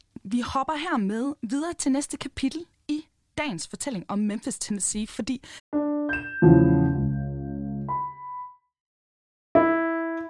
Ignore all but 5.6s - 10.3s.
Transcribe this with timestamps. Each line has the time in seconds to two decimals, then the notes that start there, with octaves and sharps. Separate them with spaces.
5.73 D4
6.09 G6 E7
6.42 E2 A2 C#3 E3 F3
6.96 C#2
7.88 B5
9.55 E4